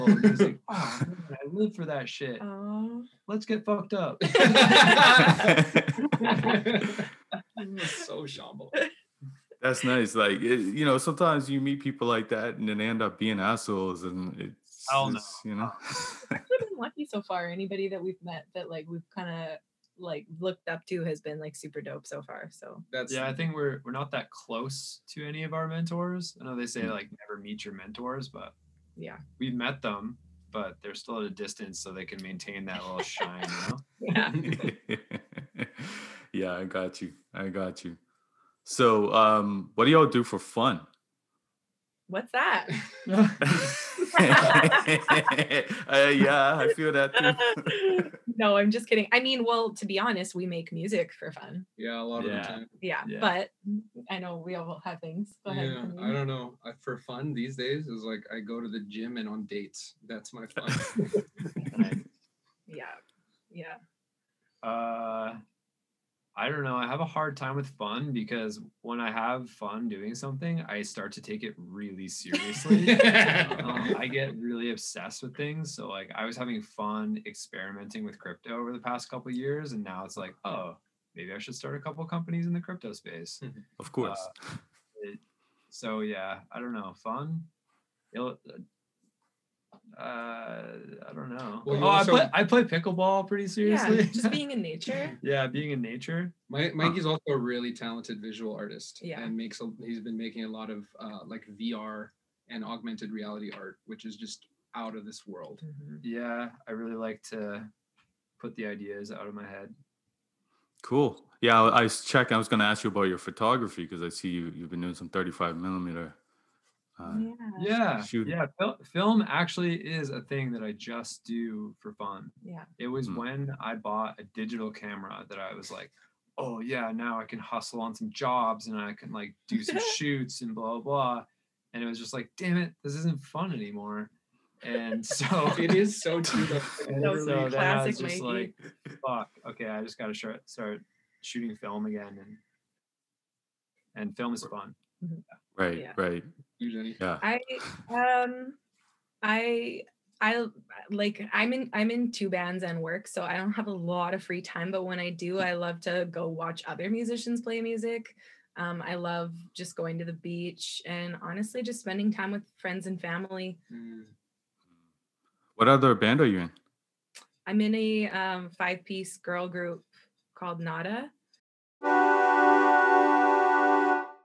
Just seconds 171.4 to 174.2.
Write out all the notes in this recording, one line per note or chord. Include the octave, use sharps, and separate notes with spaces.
D4 F#4 G4 B4